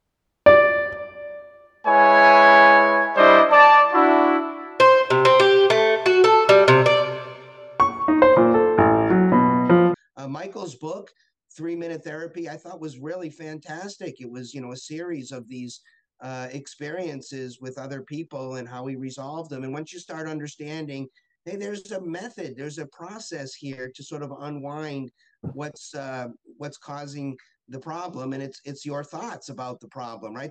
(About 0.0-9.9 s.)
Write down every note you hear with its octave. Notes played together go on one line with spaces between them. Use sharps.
D5
G#3 E4 B4 C#5 G#5
G3 D4 E4 C5 D5 D#5
D5 A5
D4 E4 F#4
C5
C3
C4
G4
A3
F#4
A4
G3
C3
D5
C#6
D#4
C5
A#2
A4
A1
F#3
B2
F3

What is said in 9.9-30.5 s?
Uh, Michael's book, Three Minute Therapy, I thought was really fantastic. It was, you know, a series of these uh, experiences with other people and how he resolved them. And once you start understanding hey, there's a method, there's a process here to sort of unwind what's uh, what's causing the problem, and it's it's your thoughts about the problem, right?